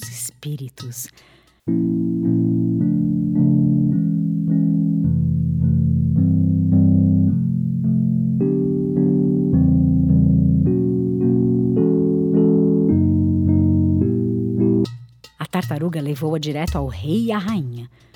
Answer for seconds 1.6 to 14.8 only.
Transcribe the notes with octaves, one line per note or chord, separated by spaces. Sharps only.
A#2 F3 A#3 C#4 E4
A#2 F3 A#3 C#4 E4
C#3 F3 A3 D4
C#3 F3 A3 D4
E3 G#3 C#4
E3 G#3 C#4
F2 C3 E3 A3
F2 C3 E3 A3
G2 E3 G3 C4
G2 E3 G3 C4
C3 F3 A3
C3 F3 A3
D3 F#3 B3 D4 G4
D3 F#3 B3 D4 G4
E2 C#3 E3 G3 C4
E2 C#3 E3 G3 C4
B2 F#3 A#3 C#4 F#4
B2 F#3 A#3 C#4 F#4
E3 G#3 C#4 F#4 A4
E3 G#3 C#4 F#4 A4
F#2 C#3 F#3 A#3 D#4
F#2 C#3 F#3 A#3 D#4
A#2 G3 B3 E4 G4
A#2 G3 B3 E4 G4